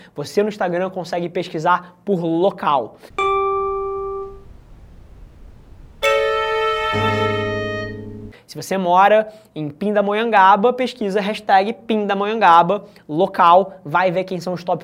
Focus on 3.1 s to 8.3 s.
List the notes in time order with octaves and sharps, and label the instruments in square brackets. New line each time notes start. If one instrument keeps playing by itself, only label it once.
[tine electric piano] G4 D6
[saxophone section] A4 [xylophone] C#5 C#7 E7 [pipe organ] D#5
[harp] G#2 A3 C#4